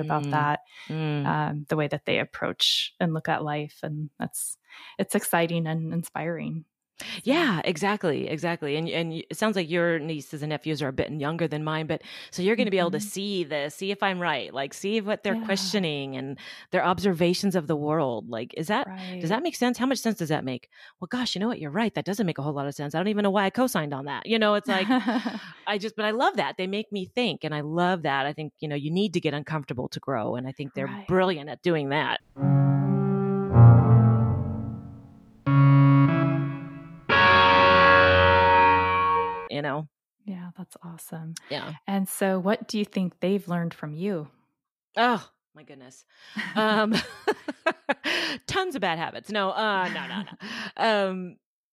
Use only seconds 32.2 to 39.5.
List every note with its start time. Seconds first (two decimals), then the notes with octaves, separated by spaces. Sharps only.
32.38 C#3 F#3
32.80 G3
33.51 F2 A#2
33.79 A#2 A3
34.20 F#1
35.47 C#3
36.08 E3
37.11 A#4 C#5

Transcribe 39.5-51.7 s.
You know. Yeah, that's awesome. Yeah. And so, what do you think they've learned from you? Oh, my goodness. Um, tons of bad habits. No, uh, no, no, no. Um,